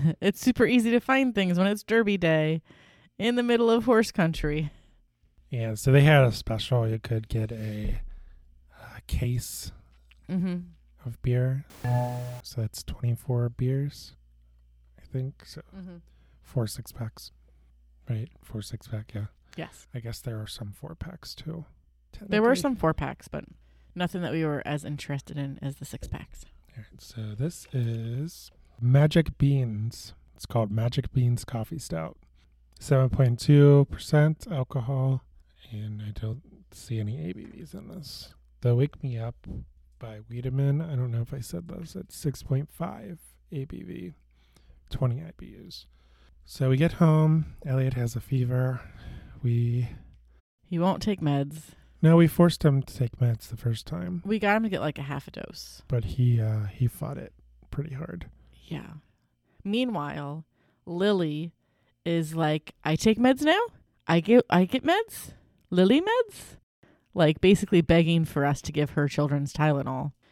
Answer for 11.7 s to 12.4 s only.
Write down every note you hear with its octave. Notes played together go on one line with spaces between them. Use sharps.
B2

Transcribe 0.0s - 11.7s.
it's super easy to find things when it's Derby Day in the middle of horse country. Yeah, so they had a special. You could get a, a case Mm-hmm. of beer.